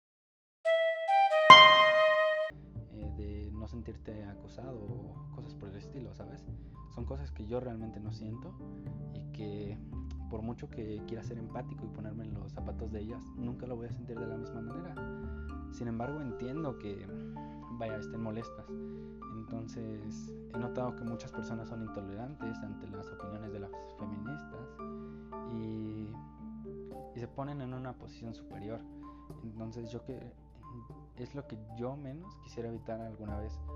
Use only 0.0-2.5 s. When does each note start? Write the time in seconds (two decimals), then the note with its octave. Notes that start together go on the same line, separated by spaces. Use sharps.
0.65 E5
1.08 G5
1.30 D#5
1.50 C6